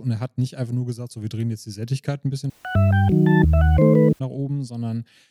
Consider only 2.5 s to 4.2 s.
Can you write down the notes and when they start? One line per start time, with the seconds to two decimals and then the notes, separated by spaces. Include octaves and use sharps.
2.65 F#5
2.75 G2 E5
2.93 G5
3.09 D#3 F#3
3.26 A5
3.44 D#2
3.53 E5
3.61 F#5
3.78 D#3 A3 C5
3.95 B4